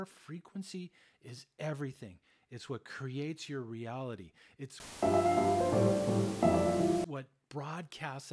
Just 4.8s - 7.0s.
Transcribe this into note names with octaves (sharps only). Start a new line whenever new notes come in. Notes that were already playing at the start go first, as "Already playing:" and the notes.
G2 F3 E5
E5
F5
G2 F3 F5
C5
A2 G3 D5
A2 G3
F2 E3 G3 E5
D5
F4
E3 G3